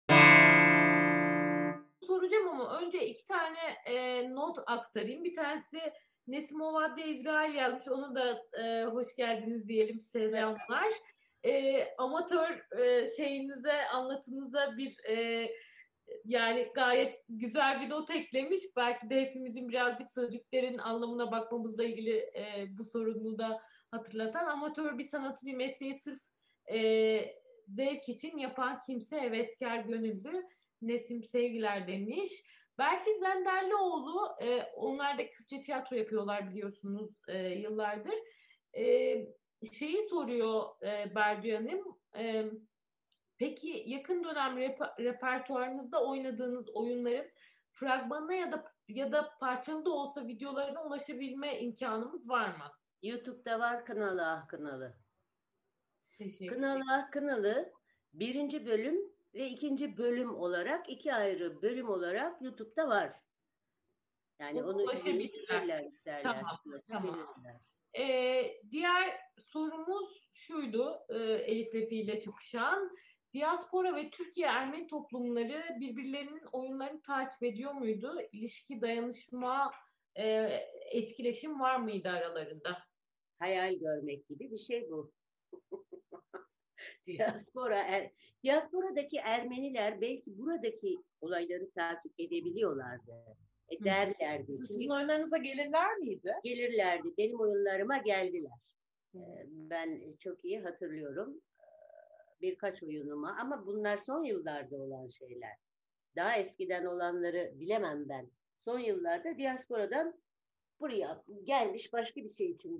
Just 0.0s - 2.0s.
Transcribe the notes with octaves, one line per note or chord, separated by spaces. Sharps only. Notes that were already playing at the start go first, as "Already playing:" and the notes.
D3 F3 E4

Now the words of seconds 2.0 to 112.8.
soracağım ama önce iki tane e, not aktarayım. Bir tanesi Nesim Ovadya İsrail yazmış. Onu da e, hoş geldiniz diyelim. Selamlar. E, amatör e, şeyinize, anlatınıza bir e, yani gayet güzel bir not eklemiş. Belki de hepimizin birazcık sözcüklerin anlamına bakmamızla ilgili e, bu sorunu da hatırlatan amatör bir sanatı bir mesleği sırf e, zevk için yapan kimse heveskar gönüllü Nesim Sevgiler demiş. Berfi Zenderlioğlu, e, onlar da Kürtçe tiyatro yapıyorlar biliyorsunuz e, yıllardır. E, şeyi soruyor e, Berci Hanım, e, peki yakın dönem rep- repertuarınızda oynadığınız oyunların fragmanına ya da ya da parçalı da olsa videolarına ulaşabilme imkanımız var mı? YouTube'da var Kınalı Ah Kınalı. Kınalı Ah Kınalı birinci bölüm ve ikinci bölüm olarak iki ayrı bölüm olarak YouTube'da var. Yani onu ulaşabilirler isterler. Tamam, tamam. Ee, diğer sorumuz şuydu e, Elif Refi ile çıkışan. Diaspora ve Türkiye Ermeni toplumları birbirlerinin oyunlarını takip ediyor muydu? İlişki, dayanışma, e, etkileşim var mıydı aralarında? Hayal görmek gibi bir şey bu. diaspora, er, diasporadaki Ermeniler belki buradaki olayları takip edebiliyorlardı. Ederlerdi. Sizin oyunlarınıza gelirler miydi? Gelirlerdi. Benim oyunlarıma geldiler. Hı. Ben çok iyi hatırlıyorum birkaç oyunuma ama bunlar son yıllarda olan şeyler. Daha eskiden olanları bilemem ben. Son yıllarda diasporadan buraya gelmiş başka bir şey için